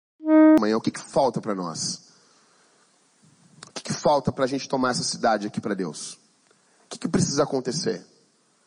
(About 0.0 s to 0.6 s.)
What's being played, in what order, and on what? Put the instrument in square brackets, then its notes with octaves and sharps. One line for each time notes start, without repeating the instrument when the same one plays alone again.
[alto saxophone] D#4